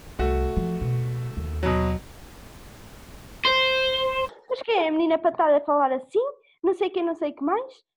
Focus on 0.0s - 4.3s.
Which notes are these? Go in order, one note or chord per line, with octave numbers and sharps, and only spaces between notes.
C2 A3 F#4
F3
B2
D#2
B2 F#3
C5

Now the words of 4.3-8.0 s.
Mas quem é a menina estar a falar assim? Não sei quem, não sei o que mais.